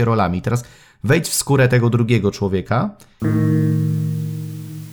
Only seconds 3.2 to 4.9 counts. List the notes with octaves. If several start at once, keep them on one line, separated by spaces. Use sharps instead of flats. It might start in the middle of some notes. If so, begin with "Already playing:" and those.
A2 D#3